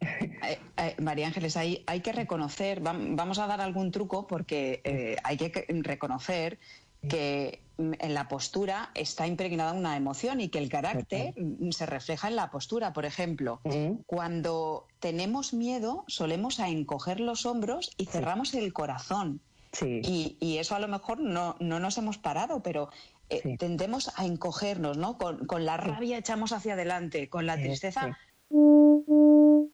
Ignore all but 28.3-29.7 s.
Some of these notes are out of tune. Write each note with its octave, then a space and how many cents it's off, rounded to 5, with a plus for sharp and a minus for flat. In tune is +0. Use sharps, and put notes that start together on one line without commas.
D4 +15
D4 +30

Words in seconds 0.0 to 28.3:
Eh, eh, María Ángeles, hay, hay que reconocer, vamos a dar algún truco porque eh, hay que reconocer que en la postura está impregnada una emoción y que el carácter se refleja en la postura. Por ejemplo, cuando tenemos miedo solemos a encoger los hombros y cerramos el corazón. Y, eso a lo mejor no, no nos hemos parado, pero tendemos a encogernos, ¿no? Con, con la rabia echamos hacia adelante, con la tristeza